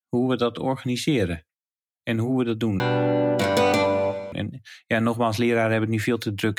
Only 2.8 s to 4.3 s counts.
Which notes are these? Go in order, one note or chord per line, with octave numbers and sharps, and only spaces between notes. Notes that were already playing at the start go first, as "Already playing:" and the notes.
Already playing: B2 G3 D4
G2 D3 G3
B3
D4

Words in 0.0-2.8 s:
Hoe we dat organiseren. En hoe we dat doen.